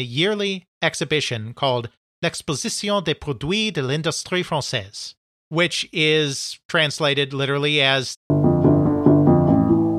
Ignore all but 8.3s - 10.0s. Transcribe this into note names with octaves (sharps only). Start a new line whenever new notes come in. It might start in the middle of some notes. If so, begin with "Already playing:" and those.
Already playing: G1
F2
G1
D3
G1
F2
A1
E3